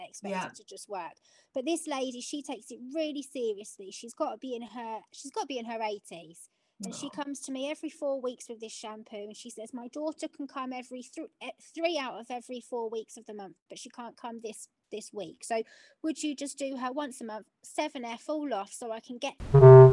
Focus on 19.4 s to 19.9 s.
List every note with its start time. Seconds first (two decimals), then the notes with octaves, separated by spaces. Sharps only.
19.54 C#3
19.60 C3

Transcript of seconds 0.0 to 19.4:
they expect yeah. it to just work but this lady she takes it really seriously she's got to be in her she's got to be in her 80s and she comes to me every four weeks with this shampoo and she says my daughter can come every th- eh, three out of every four weeks of the month but she can't come this this week. So would you just do her once a month, 7F all off so I can get